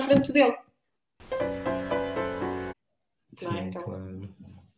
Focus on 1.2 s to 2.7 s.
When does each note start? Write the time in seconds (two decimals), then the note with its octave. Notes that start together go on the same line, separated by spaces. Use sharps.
1.32 C5
1.40 F#2 B4 D5
1.66 F#2 C5 E5
1.90 F#2 B4 D5
2.16 F#2 A4 C5
2.41 F#2 F#4